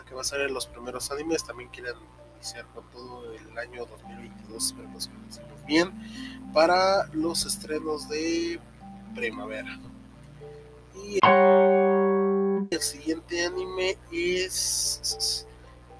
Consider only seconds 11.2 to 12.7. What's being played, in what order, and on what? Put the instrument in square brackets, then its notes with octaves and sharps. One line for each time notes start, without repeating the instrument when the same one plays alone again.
[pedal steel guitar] G3 C#5 F#5 A#5 C6